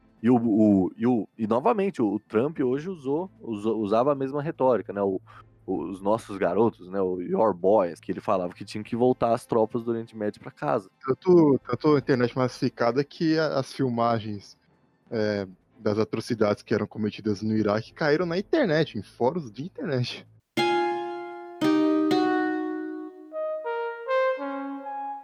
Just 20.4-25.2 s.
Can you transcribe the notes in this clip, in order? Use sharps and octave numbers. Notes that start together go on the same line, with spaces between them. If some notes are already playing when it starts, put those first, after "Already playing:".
F4 F5 G#5
D#4 G4
F#4
D#5
A#4
C5
C#4
G#5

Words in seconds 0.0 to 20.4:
E, o, o, e, o, e novamente, o Trump hoje usou, usou, usava a mesma retórica, né? O, os nossos garotos, né? O Your Boys, que ele falava que tinha que voltar as tropas do Oriente Médio para casa. Tanto, tanto a internet massificada que as filmagens é, das atrocidades que eram cometidas no Iraque caíram na internet, em fóruns de internet.